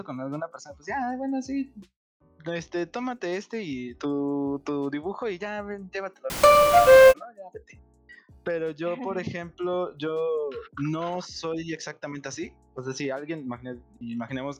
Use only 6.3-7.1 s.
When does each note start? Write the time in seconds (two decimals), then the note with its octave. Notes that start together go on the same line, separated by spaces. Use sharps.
6.43 D5
6.72 F5
6.86 C5